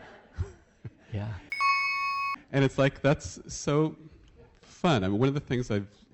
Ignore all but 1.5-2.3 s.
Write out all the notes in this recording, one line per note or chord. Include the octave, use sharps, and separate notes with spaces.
C#7
C#6
C#7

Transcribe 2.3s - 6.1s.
And it's like that's so fun. I mean, one of the things I've